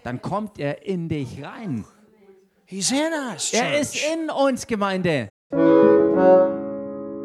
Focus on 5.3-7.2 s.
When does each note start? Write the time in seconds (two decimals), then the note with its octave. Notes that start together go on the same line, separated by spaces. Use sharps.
5.53 E3 C#4
5.68 G#4
5.82 G#3
5.98 E4
6.13 F#3 C#4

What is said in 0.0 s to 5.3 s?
dann kommt er in dich rein. He's in us. Er ist in uns, Gemeinde.